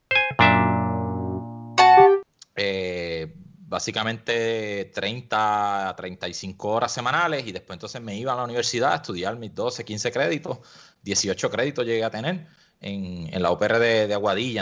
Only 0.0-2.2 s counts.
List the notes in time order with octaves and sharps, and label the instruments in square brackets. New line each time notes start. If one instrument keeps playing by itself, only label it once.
[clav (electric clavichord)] C5 G#5
[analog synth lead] F#2 [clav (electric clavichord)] A#2 D4 E5
[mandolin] F#4 A5
[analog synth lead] G4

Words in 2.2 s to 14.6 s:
eh, básicamente 30 a 35 horas semanales y después entonces me iba a la universidad a estudiar mis 12, 15 créditos, 18 créditos llegué a tener en, la UPR de, Aguadilla.